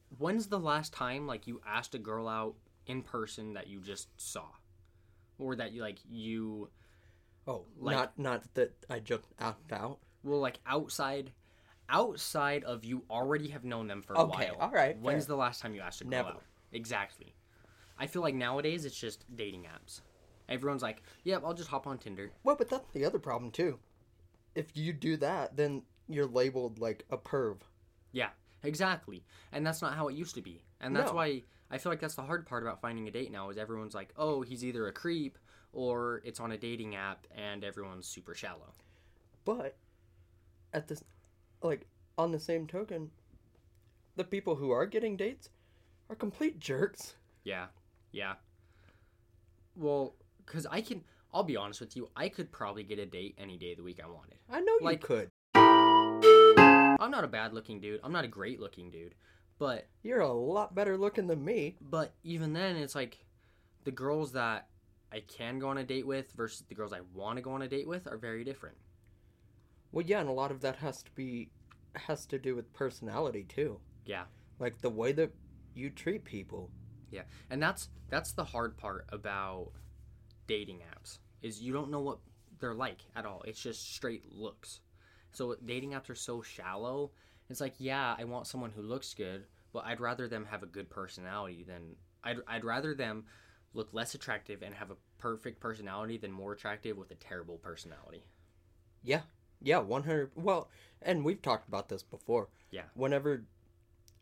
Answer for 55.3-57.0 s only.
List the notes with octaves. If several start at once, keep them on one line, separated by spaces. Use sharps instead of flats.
A2 G4 A#4 B5
A4
C#3 G#4 C5 A5